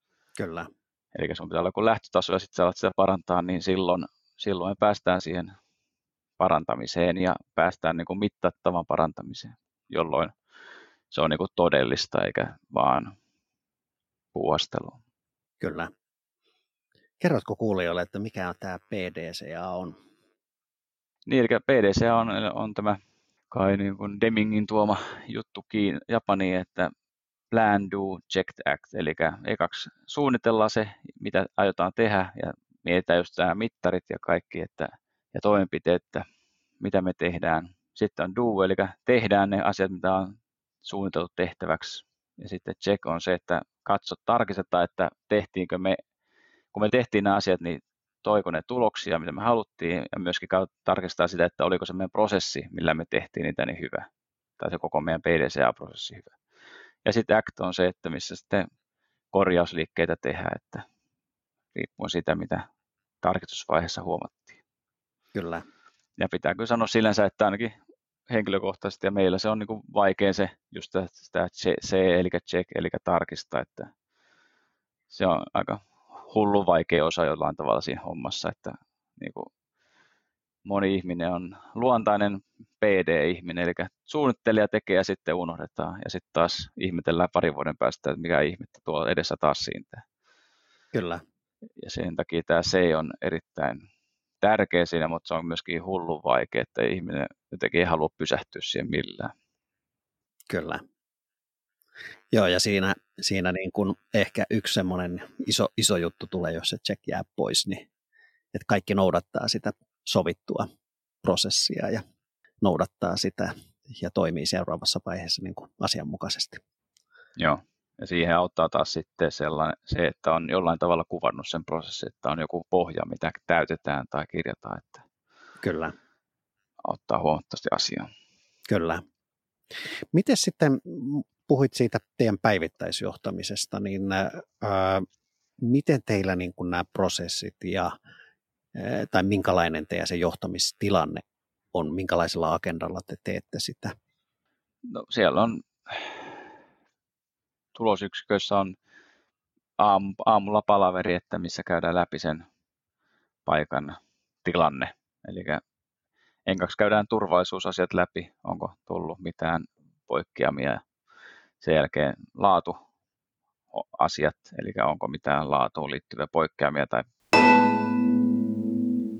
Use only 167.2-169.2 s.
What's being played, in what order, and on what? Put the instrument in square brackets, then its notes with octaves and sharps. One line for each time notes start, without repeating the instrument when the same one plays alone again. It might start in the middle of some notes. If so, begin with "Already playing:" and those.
[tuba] A2 [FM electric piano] G#3 B3 [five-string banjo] B4 [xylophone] A5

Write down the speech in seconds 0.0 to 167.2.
Kyllä. Eli sun pitää olla joku lähtötaso ja sitten sä alat sitä parantaa, niin silloin, silloin me päästään siihen parantamiseen ja päästään niin kuin mittattavan parantamiseen, jolloin se on niin kuin todellista eikä vaan puuhastelua. Kyllä. Kerrotko kuulijoille, että mikä tämä PDCA on? Niin, eli PDCA on, on tämä kai niin kuin Demingin tuoma juttu Kiin, Japaniin, että plan, do, check, act, eli ekaksi suunnitellaan se, mitä aiotaan tehdä, ja mietitään just nämä mittarit ja kaikki, että, ja toimenpiteet, että mitä me tehdään, Sitten on do, eli tehdään ne asiat, mitä on suunniteltu tehtäväksi. Ja sitten check on se, että katso, tarkistetaan, että tehtiinkö me, kun me tehtiin nämä asiat, niin toiko ne tuloksia, mitä me haluttiin, ja myöskin tarkistaa sitä, että oliko se meidän prosessi, millä me tehtiin niitä niin hyvä, tai se koko meidän PDCA-prosessi hyvä. Ja sitten ACT on se, että missä sitten korjausliikkeitä tehdään, että riippuen siitä, mitä tarkistusvaiheessa huomattiin. Kyllä. Ja pitää kyllä sanoa sillänsä, että ainakin henkilökohtaisesti ja meillä se on niin kuin vaikea se, just sitä C, eli check, eli tarkistaa, että se on aika hullu vaikea osa jollain tavalla siinä hommassa, että niin kuin moni ihminen on luontainen PD-ihminen, eli suunnittelija tekee ja sitten unohdetaan, ja sitten taas ihmetellään parin vuoden päästä, että mikä ihmettä tuolla edessä taas siitä. Kyllä. Ja sen takia tämä C on erittäin tärkeä siinä, mutta se on myöskin hullu vaikea, että ihminen jotenkin ei halua pysähtyä siihen millään. Kyllä. Joo, ja siinä, siinä niin kuin ehkä yksi semmoinen iso, iso juttu tulee, jos se check jää pois, niin että kaikki noudattaa sitä sovittua prosessia ja noudattaa sitä ja toimii seuraavassa vaiheessa niin kuin asianmukaisesti. Joo, ja siihen auttaa taas sitten sellainen, se, että on jollain tavalla kuvannut sen prosessin, että on joku pohja, mitä täytetään tai kirjataan. Että Kyllä. Auttaa huomattavasti asiaa. Kyllä. Miten sitten, puhuit siitä teidän päivittäisjohtamisesta, niin ää, miten teillä niin kuin nämä prosessit ja, ää, tai minkälainen teidän se johtamistilanne on, minkälaisella agendalla te teette sitä? No, siellä on tulosyksiköissä on aam, aamulla palaveri, että missä käydään läpi sen paikan tilanne. Eli enkaksi käydään turvallisuusasiat läpi, onko tullut mitään poikkeamia. Sen jälkeen laatu asiat, eli onko mitään laatuun liittyviä poikkeamia tai